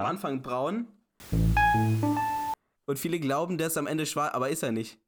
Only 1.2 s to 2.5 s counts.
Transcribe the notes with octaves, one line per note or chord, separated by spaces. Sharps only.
A1
G#5
A2
D4
A5